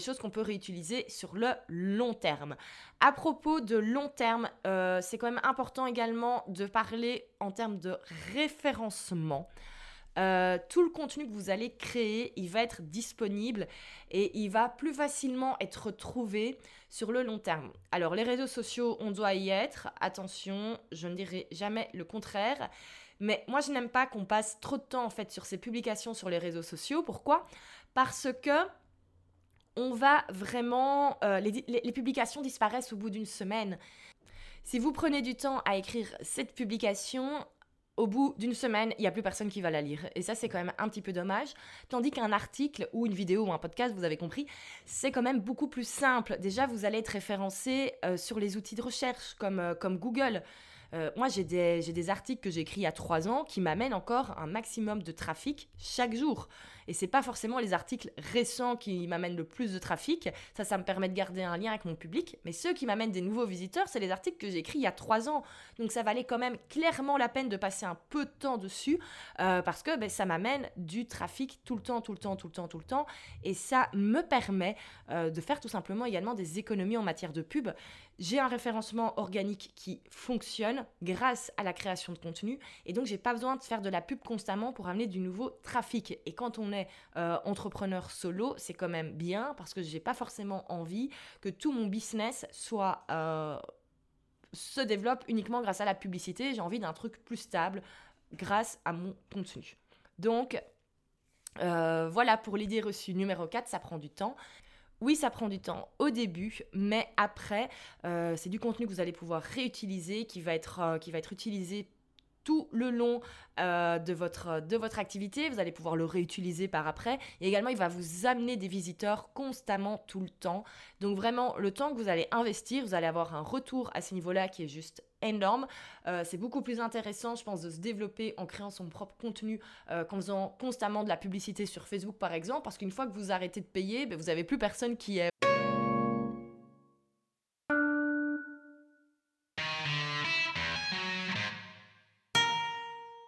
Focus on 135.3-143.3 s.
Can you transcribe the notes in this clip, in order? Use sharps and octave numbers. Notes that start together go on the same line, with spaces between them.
C#2 A#2 C#5
D4 F6 F#6
D#3
D3
E4
E2
G#5
F#3
G#2
A#4